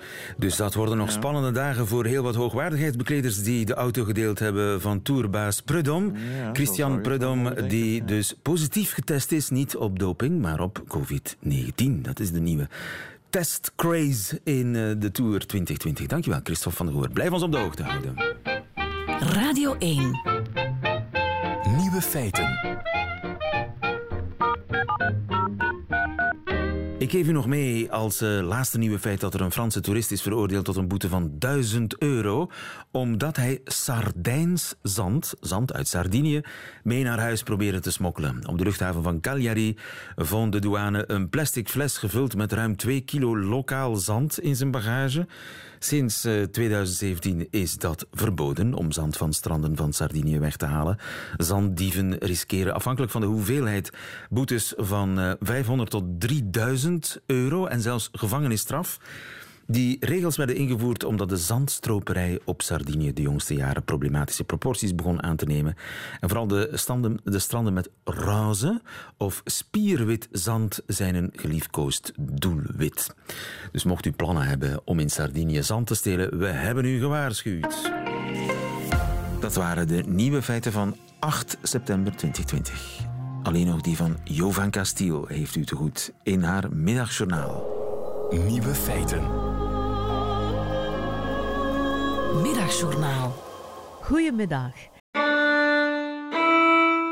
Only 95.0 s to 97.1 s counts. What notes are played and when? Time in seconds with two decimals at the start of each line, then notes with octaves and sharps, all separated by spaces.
95.15 D4
96.32 E4